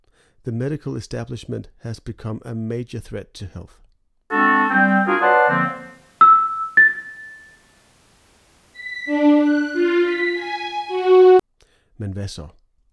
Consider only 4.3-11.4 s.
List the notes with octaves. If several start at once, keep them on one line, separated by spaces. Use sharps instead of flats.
G#3 C4 D4 F#4 A4
G3 C4 G5
D4 F4 F#4 G#4 A#4 F5
B4 C#5 D5 F#5 A5 C6
D3 F3 A#3 C4
E6
A6
B6
D4
F#6
F4
B6
G#5
F#4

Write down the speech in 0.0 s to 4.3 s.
The medical establishment has become a major threat to health.